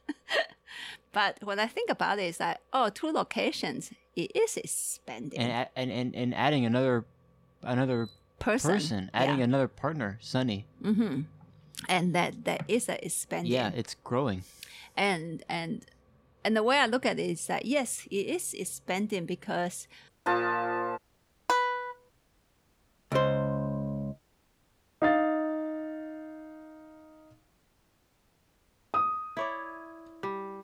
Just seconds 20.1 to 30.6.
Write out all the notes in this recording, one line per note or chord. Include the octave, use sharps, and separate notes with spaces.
A#2 F3 A5
B4
C#2 C5
D#4 F5 A6
D#6
E4 C#5 D5
G3